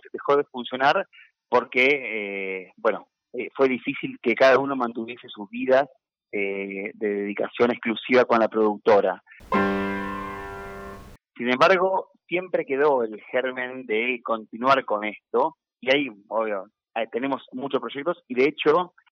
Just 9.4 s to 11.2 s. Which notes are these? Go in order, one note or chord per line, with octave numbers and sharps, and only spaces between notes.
G2 G3 C5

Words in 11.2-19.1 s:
Sin embargo, siempre quedó el germen de continuar con esto y hay, obvio, eh, tenemos muchos proyectos y de hecho